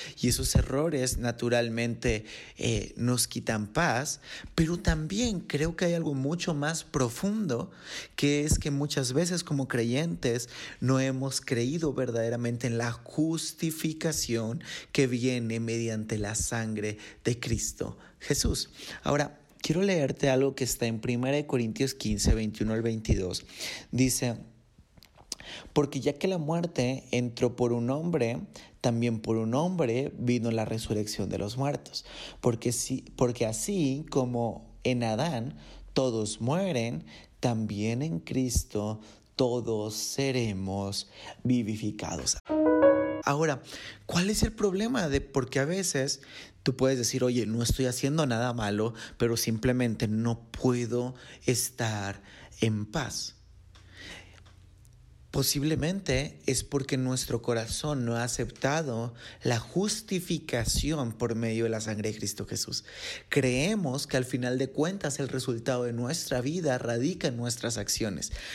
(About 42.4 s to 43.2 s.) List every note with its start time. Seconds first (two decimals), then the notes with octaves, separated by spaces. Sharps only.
42.49 D#4
42.66 B4
42.82 C#5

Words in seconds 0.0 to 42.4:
y esos errores naturalmente eh, nos quitan paz, pero también creo que hay algo mucho más profundo, que es que muchas veces como creyentes no hemos creído verdaderamente en la justificación que viene mediante la sangre de Cristo Jesús. Ahora, quiero leerte algo que está en 1 Corintios 15, 21 al 22. Dice, porque ya que la muerte entró por un hombre, también por un hombre vino la resurrección de los muertos. Porque, si, porque así como en Adán todos mueren, también en Cristo todos seremos vivificados.